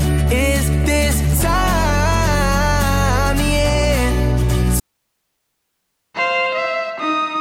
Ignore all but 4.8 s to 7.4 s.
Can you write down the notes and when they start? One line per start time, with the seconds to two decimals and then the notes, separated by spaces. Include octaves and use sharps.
6.16 C5 F5
6.55 E5
6.99 D#4 D#6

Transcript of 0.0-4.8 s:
Is this time the end?